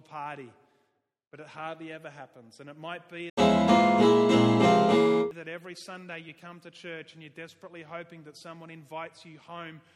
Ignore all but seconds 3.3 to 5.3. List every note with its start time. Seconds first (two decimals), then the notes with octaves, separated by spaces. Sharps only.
3.38 E2 C#3 F3 G#3 E4
3.68 G#2 E3 A#3 F4
3.98 A#2 G#3 E4
4.29 A#2 G#3 C4 E4
4.60 C#2 C3 F3 C4 F4
4.89 C#3 E3 A#3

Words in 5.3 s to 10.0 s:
that every Sunday you come to church and you're desperately hoping that someone invites you home